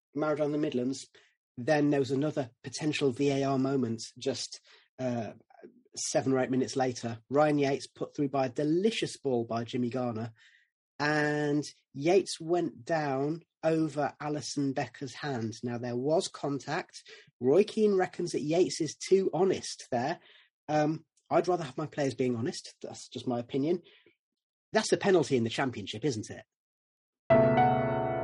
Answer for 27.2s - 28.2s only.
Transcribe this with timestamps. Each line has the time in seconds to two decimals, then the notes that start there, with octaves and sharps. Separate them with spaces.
27.30 C#2 B2 A3 E5
27.57 F#5